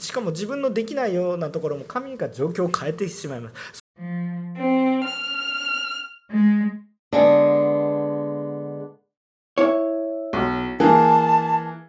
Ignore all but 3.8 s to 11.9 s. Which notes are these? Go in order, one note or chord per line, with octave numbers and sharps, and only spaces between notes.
F3
C4
F6
G#3
D3 G#3 B3
E4 C#5
B1
E3 A#3 G#4 A5